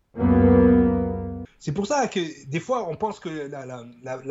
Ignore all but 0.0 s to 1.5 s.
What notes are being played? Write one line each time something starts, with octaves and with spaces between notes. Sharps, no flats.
C#2 F#2 A#3 B3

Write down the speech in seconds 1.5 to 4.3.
C'est pour ça que des fois on pense que